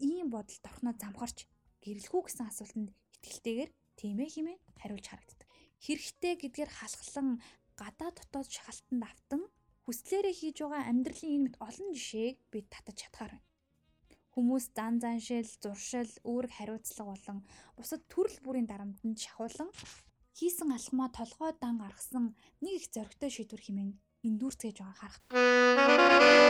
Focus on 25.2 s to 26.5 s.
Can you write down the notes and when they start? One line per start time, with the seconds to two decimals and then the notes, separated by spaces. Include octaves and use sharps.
25.33 B3
25.77 C#4
25.87 B3 D4
25.98 C#4 F4
26.09 C#4 F4
26.19 B3 D4